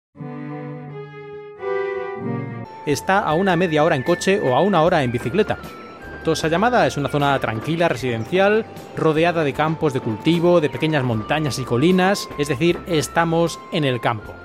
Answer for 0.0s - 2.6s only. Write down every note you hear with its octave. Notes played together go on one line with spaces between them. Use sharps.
D3 B3
G#4
F#4 G4 B4
A#2 C#3 F#3 A#3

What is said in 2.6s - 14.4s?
está a una media hora en coche o a una hora en bicicleta. Tosayamada es una zona tranquila, residencial, rodeada de campos de cultivo, de pequeñas montañas y colinas, es decir, estamos en el campo.